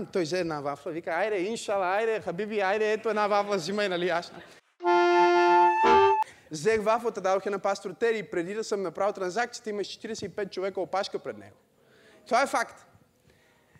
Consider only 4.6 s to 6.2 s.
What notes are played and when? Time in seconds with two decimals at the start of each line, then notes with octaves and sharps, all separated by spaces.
4.82 F4 A5
5.08 A5
5.34 A5
5.85 A#3 E4 G4